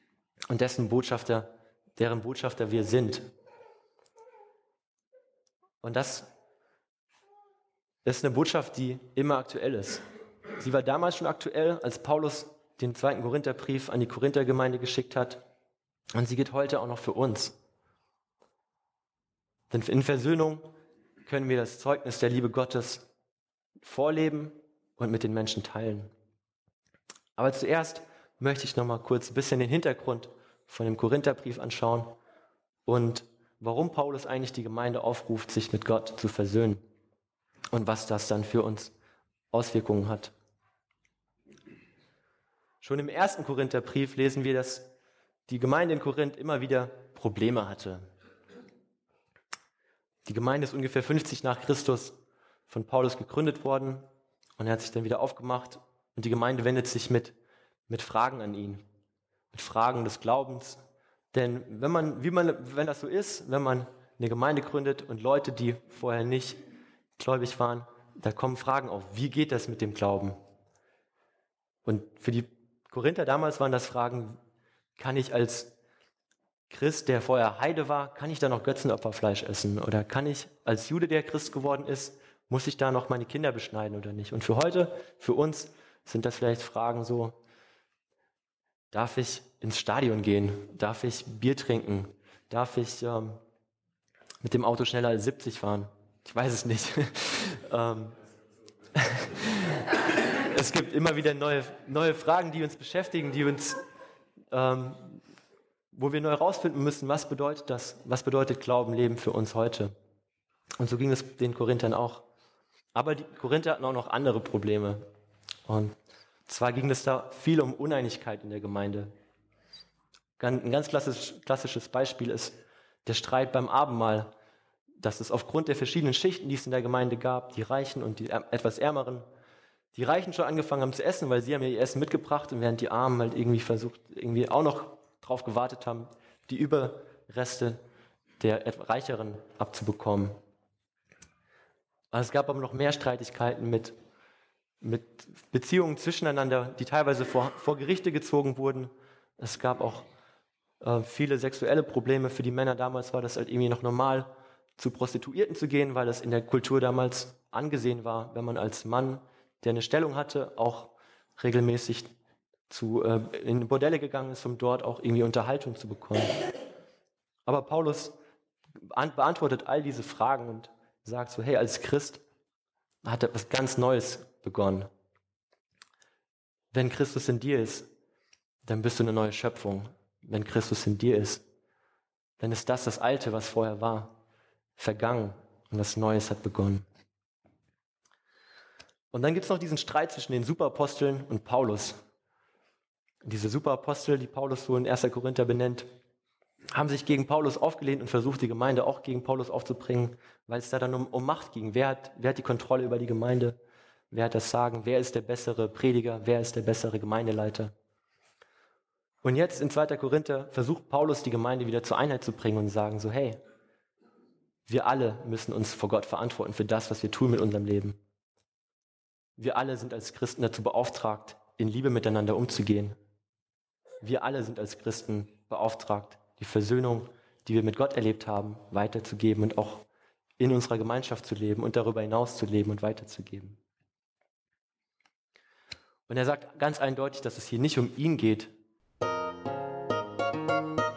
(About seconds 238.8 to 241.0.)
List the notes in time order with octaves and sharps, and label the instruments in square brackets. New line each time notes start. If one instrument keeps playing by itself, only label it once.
[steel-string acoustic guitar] F2 A#4 D#5
C#3 F3
G#2 A#4 D#5
C#5 F5
D#3
C#5 F5
A#4 D#5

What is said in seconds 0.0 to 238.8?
und dessen Botschafter, deren Botschafter wir sind. Und das das ist eine Botschaft, die immer aktuell ist. Sie war damals schon aktuell, als Paulus den zweiten Korintherbrief an die Korinthergemeinde geschickt hat. Und sie geht heute auch noch für uns. Denn in Versöhnung können wir das Zeugnis der Liebe Gottes vorleben und mit den Menschen teilen. Aber zuerst möchte ich noch mal kurz ein bisschen den Hintergrund von dem Korintherbrief anschauen und warum Paulus eigentlich die Gemeinde aufruft, sich mit Gott zu versöhnen und was das dann für uns Auswirkungen hat. Schon im ersten Korintherbrief lesen wir, dass die Gemeinde in Korinth immer wieder Probleme hatte. Die Gemeinde ist ungefähr 50 nach Christus von Paulus gegründet worden und er hat sich dann wieder aufgemacht und die Gemeinde wendet sich mit, mit Fragen an ihn, mit Fragen des Glaubens. Denn wenn man, wie man, wenn das so ist, wenn man eine Gemeinde gründet und Leute, die vorher nicht gläubig waren, da kommen Fragen auf. Wie geht das mit dem Glauben? Und für die Korinther damals waren das Fragen, kann ich als Christ, der vorher Heide war, kann ich da noch Götzenopferfleisch essen? Oder kann ich als Jude, der Christ geworden ist, muss ich da noch meine Kinder beschneiden oder nicht? Und für heute, für uns, sind das vielleicht Fragen so, darf ich ins Stadion gehen? Darf ich Bier trinken? Darf ich ähm, mit dem Auto schneller als 70 fahren? Ich weiß es nicht. ähm, es gibt immer wieder neue, neue Fragen, die uns beschäftigen, die uns, ähm, wo wir neu herausfinden müssen, was bedeutet das, was bedeutet Glauben, Leben für uns heute. Und so ging es den Korinthern auch. Aber die Korinther hatten auch noch andere Probleme. Und zwar ging es da viel um Uneinigkeit in der Gemeinde. Ein ganz klassisches Beispiel ist der Streit beim Abendmahl dass es aufgrund der verschiedenen Schichten, die es in der Gemeinde gab, die Reichen und die etwas Ärmeren, die Reichen schon angefangen haben zu essen, weil sie haben ihr Essen mitgebracht und während die Armen halt irgendwie versucht, irgendwie auch noch drauf gewartet haben, die Überreste der Reicheren abzubekommen. Also es gab aber noch mehr Streitigkeiten mit, mit Beziehungen zwischeneinander, die teilweise vor, vor Gerichte gezogen wurden. Es gab auch äh, viele sexuelle Probleme. Für die Männer damals war das halt irgendwie noch normal, zu Prostituierten zu gehen, weil das in der Kultur damals angesehen war, wenn man als Mann, der eine Stellung hatte, auch regelmäßig zu, äh, in Bordelle gegangen ist, um dort auch irgendwie Unterhaltung zu bekommen. Aber Paulus beantwortet all diese Fragen und sagt so, hey, als Christ hat er was ganz Neues begonnen. Wenn Christus in dir ist, dann bist du eine neue Schöpfung. Wenn Christus in dir ist, dann ist das das Alte, was vorher war, vergangen und was Neues hat begonnen. Und dann gibt es noch diesen Streit zwischen den Superaposteln und Paulus. Diese Superapostel, die Paulus so in 1. Korinther benennt, haben sich gegen Paulus aufgelehnt und versucht, die Gemeinde auch gegen Paulus aufzubringen, weil es da dann um, um Macht ging. Wer hat, wer hat die Kontrolle über die Gemeinde? Wer hat das Sagen? Wer ist der bessere Prediger? Wer ist der bessere Gemeindeleiter? Und jetzt in 2. Korinther versucht Paulus die Gemeinde wieder zur Einheit zu bringen und sagen so, hey, wir alle müssen uns vor Gott verantworten für das, was wir tun mit unserem Leben. Wir alle sind als Christen dazu beauftragt, in Liebe miteinander umzugehen. Wir alle sind als Christen beauftragt, die Versöhnung, die wir mit Gott erlebt haben, weiterzugeben und auch in unserer Gemeinschaft zu leben und darüber hinaus zu leben und weiterzugeben. Und er sagt ganz eindeutig, dass es hier nicht um ihn geht,